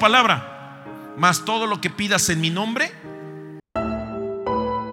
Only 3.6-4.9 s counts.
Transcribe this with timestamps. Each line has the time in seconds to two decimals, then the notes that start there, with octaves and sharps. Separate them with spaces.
3.75 A2 E5 E6
4.11 G3
4.46 A2 B4 B5